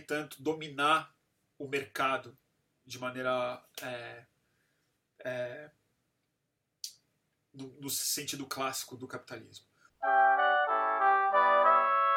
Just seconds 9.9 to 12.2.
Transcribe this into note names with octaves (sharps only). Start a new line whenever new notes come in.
C#4 G4 E5 G5
D5 F#5
C#4 E4 G4 A4
G4
G3 B3 E4 B4 D5
C#5 E5